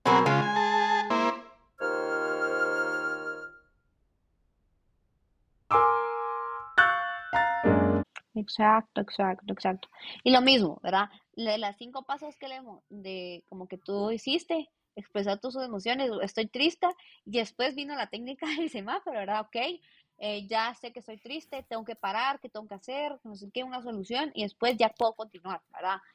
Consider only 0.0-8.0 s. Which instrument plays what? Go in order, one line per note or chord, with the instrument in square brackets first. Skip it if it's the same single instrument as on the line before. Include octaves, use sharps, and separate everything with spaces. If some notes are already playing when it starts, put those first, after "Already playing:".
[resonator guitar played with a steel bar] B2 F#3 A#4 [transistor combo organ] C4 F#4 G#4
[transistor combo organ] C#3 F4 [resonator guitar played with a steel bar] G#3
[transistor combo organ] G#5
G#4 A5
A#3 E4 C5
[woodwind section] D#2 D#3 F3 C5 C#5 F6
[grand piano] A#4 G#5 C6 D6 E6
F5 C#6 E6 F#6 G6 A6
F5 A#5 A6
F#2 G#3 A#3 D4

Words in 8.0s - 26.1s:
Exacto, exacto, exacto. Y lo mismo, ¿verdad? De las cinco pasos que le de como que tú hiciste, expresar tus emociones, estoy triste, y después vino la técnica del semáforo, ¿verdad? Ok, eh, ya sé que estoy triste, tengo que parar, ¿qué tengo que hacer? No sé qué, una solución, y después ya puedo continuar, ¿verdad?